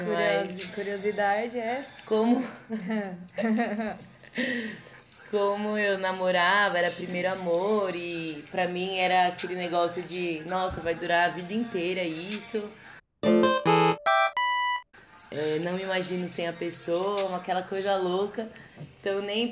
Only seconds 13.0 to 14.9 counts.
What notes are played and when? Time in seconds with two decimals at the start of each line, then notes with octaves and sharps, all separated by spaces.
13.23 F3 A3 D5
13.43 C5 D5
13.66 E3 G#4 A4
14.06 E5 G5 D6
14.37 B5